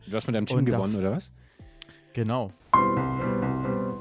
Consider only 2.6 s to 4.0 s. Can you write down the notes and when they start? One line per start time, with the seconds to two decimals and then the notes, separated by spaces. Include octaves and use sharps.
2.73 B2 G3 C4 C6
2.97 C2
3.19 B2 G3 C4
3.42 C2
3.64 B2 G3 C4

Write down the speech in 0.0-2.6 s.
Du hast mit deinem Team Und da- gewonnen, oder was? Genau.